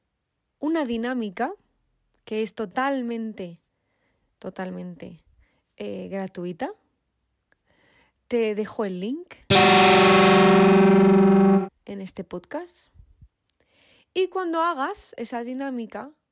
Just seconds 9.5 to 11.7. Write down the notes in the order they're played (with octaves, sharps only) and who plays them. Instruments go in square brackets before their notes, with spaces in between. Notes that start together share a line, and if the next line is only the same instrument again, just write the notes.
[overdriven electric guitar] G3 F#4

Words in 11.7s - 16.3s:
en este podcast y cuando hagas esa dinámica,